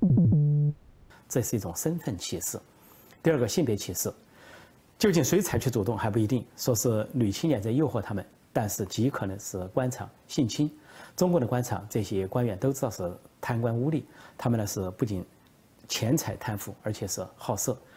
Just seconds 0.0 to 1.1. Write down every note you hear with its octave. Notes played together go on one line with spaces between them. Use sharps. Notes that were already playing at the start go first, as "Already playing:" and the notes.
F3
A#2
E3
G#2
D3